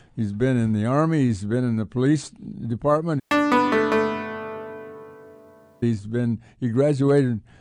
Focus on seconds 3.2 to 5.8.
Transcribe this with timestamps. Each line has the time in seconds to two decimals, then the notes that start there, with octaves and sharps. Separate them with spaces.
3.31 D4
3.52 B3
3.72 A3
3.92 A3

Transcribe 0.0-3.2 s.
he's been in the army. He's been in the police department.